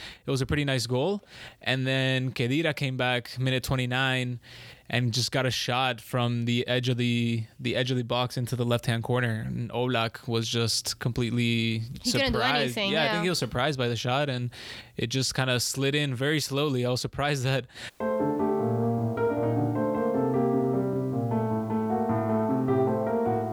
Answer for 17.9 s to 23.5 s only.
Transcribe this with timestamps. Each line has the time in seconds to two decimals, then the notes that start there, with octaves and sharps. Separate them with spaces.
18.00 A3 C5
18.20 D3 A4
18.39 A3 G4
18.59 A#2
18.78 A#3
18.98 A2
19.17 A#3 A#4
19.30 D4
19.37 A#2
19.43 D#4
19.56 D3 F#4
19.75 A3 C5
19.95 A#3 C5
20.14 C3 A4
20.34 A#3 G4
20.54 C3
20.73 G3
20.93 C3
21.12 A#2
21.31 A3
21.51 A2
21.70 A3
21.90 A#3 F#4
22.09 A2
22.29 A3
22.49 C3
22.68 A2 G4
22.87 A3 C5
23.06 A#3 A#4
23.25 A2 F#4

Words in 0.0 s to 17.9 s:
it was a pretty nice goal. And then Khedira came back minute 29 and just got a shot from the edge of the the edge of the box into the left hand corner. And Oblak was just completely He surprised. anything, yeah, I think he was surprised by the shot, and it just kind of slid in very slowly. I was surprised that